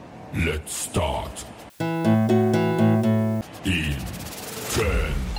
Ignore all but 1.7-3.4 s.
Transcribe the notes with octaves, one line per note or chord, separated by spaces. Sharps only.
E3
A2
A2 F#4
E3
A2
A2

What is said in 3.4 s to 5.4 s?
in 10,